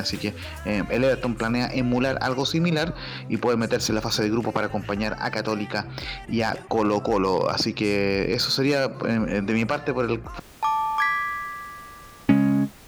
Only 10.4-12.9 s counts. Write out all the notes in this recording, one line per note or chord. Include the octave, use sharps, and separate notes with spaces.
A5 D6
D6 G#6 B6
C#3 G#3 C#4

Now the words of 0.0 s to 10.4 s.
Así que el Everton planea emular algo similar y puede meterse en la fase de grupo para acompañar a Católica y a Colo Colo. Así que eso sería eh, de mi parte por, el,